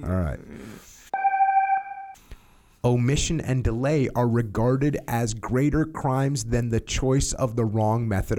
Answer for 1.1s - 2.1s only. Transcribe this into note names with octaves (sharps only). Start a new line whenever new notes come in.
G5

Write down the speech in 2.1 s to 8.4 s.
Omission and delay are regarded as greater crimes than the choice of the wrong method